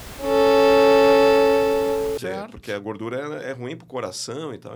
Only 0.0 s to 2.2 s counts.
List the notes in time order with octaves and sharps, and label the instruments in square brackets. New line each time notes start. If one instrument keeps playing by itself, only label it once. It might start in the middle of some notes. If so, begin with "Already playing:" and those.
[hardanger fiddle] C#4 A4